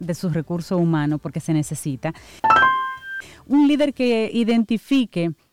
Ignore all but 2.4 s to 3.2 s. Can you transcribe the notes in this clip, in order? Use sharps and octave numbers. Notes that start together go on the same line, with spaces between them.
A5
E6
G6
C6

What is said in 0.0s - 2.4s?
de sus recursos humanos porque se necesita.